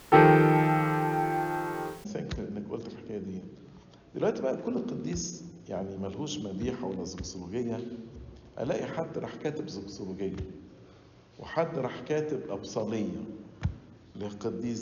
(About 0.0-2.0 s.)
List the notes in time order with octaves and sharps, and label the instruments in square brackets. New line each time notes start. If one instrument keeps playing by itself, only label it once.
[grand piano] D#3 F3 G4 A4